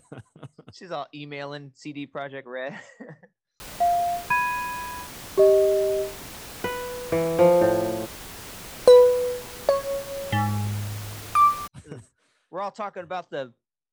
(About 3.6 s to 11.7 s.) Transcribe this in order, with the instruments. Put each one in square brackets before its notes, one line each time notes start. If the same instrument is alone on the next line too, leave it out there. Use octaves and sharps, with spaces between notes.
[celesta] F5
B5 G#6 D#7
G4 D#5
[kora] B4
E3
F3
A2
[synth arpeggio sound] B4
C#5
G#2
D6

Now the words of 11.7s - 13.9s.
We're all talking about the